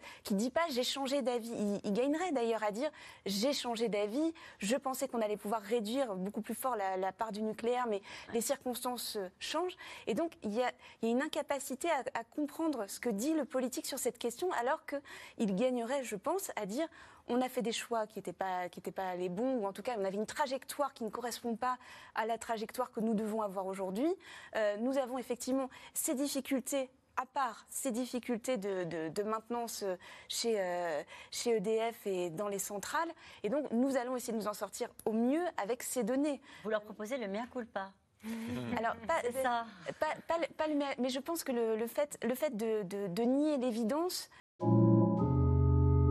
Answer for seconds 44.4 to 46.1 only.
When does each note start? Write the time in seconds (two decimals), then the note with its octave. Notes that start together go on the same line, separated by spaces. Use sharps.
44.62 A#2 F3 F#3 G#3 C#4 E4
45.19 E2 C3 D4 G#4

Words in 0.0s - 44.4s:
qui dit pas j'ai changé d'avis. Il, gagnerait d'ailleurs à dire j'ai changé d'avis. Je pensais qu'on allait pouvoir réduire beaucoup plus fort la, part du nucléaire, mais les circonstances changent. Et donc il y a, il y a une incapacité à, à, comprendre ce que dit le politique sur cette question, alors qu'il je pense, à dire on a fait des choix qui n'étaient pas, les bons, ou en tout cas on avait une trajectoire qui ne correspond pas à la trajectoire que nous devons avoir aujourd'hui. Euh, nous avons effectivement ces difficultés à part ces difficultés de, maintenance chez, euh, chez EDF et dans les centrales. Et donc, nous allons essayer de nous en sortir au mieux avec ces données. Vous leur proposez le mea culpa Alors, pas, ça. Pas, mais je pense que le, fait, le fait de, nier l'évidence